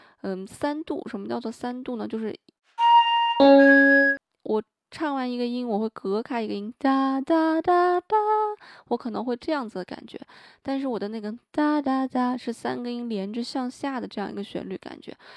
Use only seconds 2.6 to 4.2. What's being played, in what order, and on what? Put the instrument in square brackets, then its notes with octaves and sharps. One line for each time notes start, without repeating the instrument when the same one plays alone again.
[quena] A#5
[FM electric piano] C#4 [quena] C#5
[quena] G#6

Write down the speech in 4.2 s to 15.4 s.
我。唱完一个音，我会隔开一个音，哒哒哒哒，我可能会这样子的感觉。但是我的那个哒哒哒是三个音连着向下的这样一个旋律感觉，